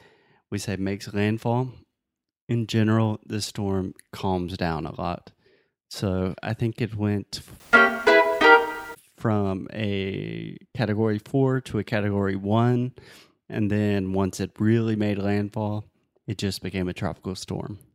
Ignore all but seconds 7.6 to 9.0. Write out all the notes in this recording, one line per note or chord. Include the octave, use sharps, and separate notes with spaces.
A#3 C#4 E4 G4
E4 G#4 B4
D#4 G4 A#4